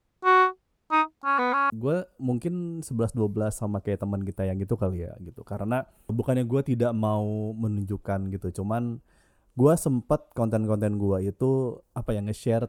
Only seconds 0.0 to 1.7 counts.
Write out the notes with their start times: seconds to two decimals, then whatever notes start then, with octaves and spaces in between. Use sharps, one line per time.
0.25 F#4
0.91 D#4
1.25 C#4
1.38 B3
1.53 C#4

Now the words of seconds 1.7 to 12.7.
gua mungkin 11 12 sama kayak teman kita yang gitu kali ya gitu. Karena bukannya gua tidak mau menunjukkan gitu, cuman gua sempet konten-konten gua itu apa ya nge-share